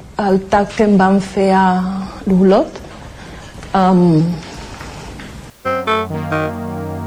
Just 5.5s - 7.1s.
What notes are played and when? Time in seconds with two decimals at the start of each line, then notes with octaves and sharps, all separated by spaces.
5.65 F#2 C4
5.87 A3
6.10 D#3 A#3
6.31 D#3